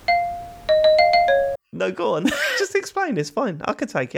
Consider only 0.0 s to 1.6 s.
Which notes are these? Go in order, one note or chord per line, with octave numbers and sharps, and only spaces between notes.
F5
D#5
D#5
F5
F5
C#5